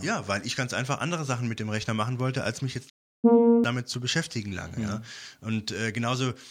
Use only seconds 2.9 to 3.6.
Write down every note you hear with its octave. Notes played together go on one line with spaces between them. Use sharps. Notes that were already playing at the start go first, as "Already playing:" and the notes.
A#3